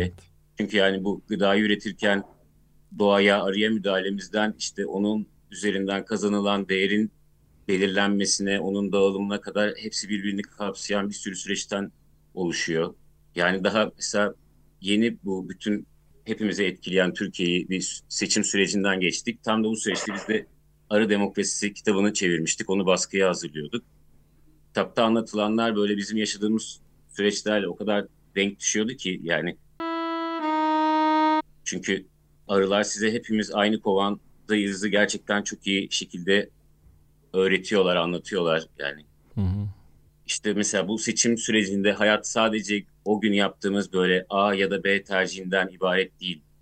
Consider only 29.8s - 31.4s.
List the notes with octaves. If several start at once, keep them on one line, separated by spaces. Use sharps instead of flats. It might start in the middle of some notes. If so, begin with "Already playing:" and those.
Already playing: E4
D#4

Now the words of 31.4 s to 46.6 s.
çünkü arılar size hepimiz aynı kovandayızı gerçekten çok iyi şekilde öğretiyorlar, anlatıyorlar yani. Hı hı. İşte mesela bu seçim sürecinde hayat sadece o gün yaptığımız böyle A ya da B tercihinden ibaret değil.